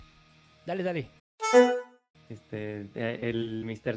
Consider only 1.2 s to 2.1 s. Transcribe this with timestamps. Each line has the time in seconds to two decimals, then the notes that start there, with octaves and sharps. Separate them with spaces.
1.42 A4
1.53 B3 B4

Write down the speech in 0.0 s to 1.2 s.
Dale, dale.